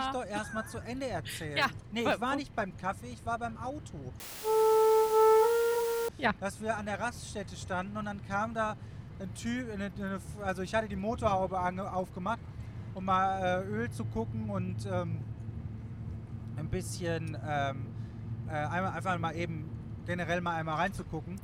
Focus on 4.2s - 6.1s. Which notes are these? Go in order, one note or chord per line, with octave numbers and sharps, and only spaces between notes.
A4
A4
A#4
A#4